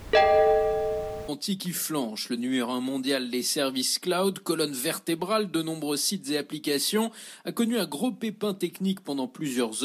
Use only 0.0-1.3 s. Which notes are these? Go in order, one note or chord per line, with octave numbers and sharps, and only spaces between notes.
A4 D#5 G5